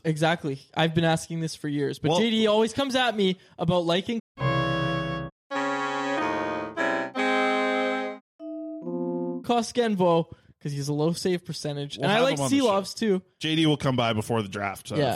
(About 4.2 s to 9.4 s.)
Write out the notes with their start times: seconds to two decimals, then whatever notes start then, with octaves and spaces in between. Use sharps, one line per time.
4.40 C2 C#3 E3 C#5 C6
5.52 C#3 C4 C#4
6.17 D#2 A2 F3 D#4
6.76 C3 G3 G#3 C#4 E4
7.16 G#3 C4
8.40 D#4 E5
8.82 F3 B3 C4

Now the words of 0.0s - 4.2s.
Exactly. I've been asking this for years, but Well- JD always comes at me about liking